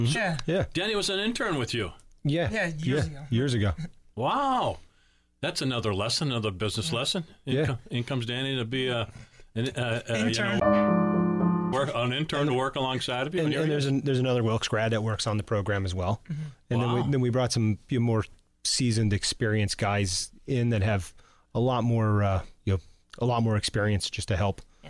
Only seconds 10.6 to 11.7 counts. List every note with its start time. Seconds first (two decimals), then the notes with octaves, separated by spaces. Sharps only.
10.61 G#2 D5
10.87 F3
11.14 F3
11.40 F3